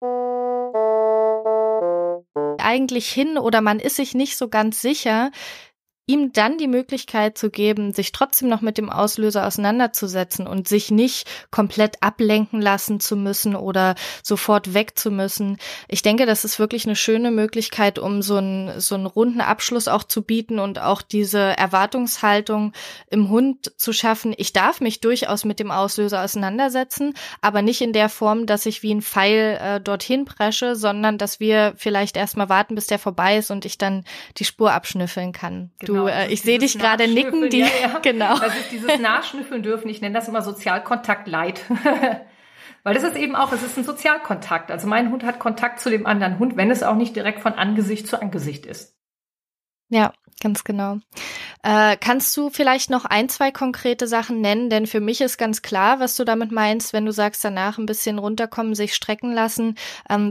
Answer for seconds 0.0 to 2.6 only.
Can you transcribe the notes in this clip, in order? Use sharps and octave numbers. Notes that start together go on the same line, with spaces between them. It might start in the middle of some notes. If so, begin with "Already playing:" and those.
B3
A3
A3
F3
D3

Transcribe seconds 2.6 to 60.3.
eigentlich hin oder man ist sich nicht so ganz sicher sicher, ihm dann die Möglichkeit zu geben, sich trotzdem noch mit dem Auslöser auseinanderzusetzen und sich nicht komplett ablenken lassen zu müssen oder sofort weg zu müssen. Ich denke, das ist wirklich eine schöne Möglichkeit, um so einen, so einen runden Abschluss auch zu bieten und auch diese Erwartungshaltung im Hund zu schaffen. Ich darf mich durchaus mit dem Auslöser auseinandersetzen, aber nicht in der Form, dass ich wie ein Pfeil äh, dorthin presche, sondern dass wir vielleicht erstmal warten, bis der vorbei ist und ich dann die Spur abschnüffeln kann. Genau. Du genau, äh, ich sehe dich gerade nicken. Die, ja, ja. Genau. Das ist dieses Nachschnüffeln dürfen. Ich nenne das immer Sozialkontakt Leid. Weil das ist eben auch, es ist ein Sozialkontakt. Also mein Hund hat Kontakt zu dem anderen Hund, wenn es auch nicht direkt von Angesicht zu Angesicht ist. Ja, ganz genau. Äh, kannst du vielleicht noch ein, zwei konkrete Sachen nennen? Denn für mich ist ganz klar, was du damit meinst, wenn du sagst, danach ein bisschen runterkommen, sich strecken lassen. Ähm,